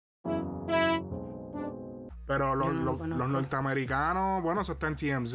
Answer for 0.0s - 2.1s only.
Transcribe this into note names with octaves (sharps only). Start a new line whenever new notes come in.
F#1 E2 C#3 F#3 E4
F#1 E2 C#3 F#3 E4
B1 B2 G#3 C4
B1 B2 G#3 C4 D4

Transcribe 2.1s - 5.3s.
pero los, norteamericanos, bueno, eso está en TMZ,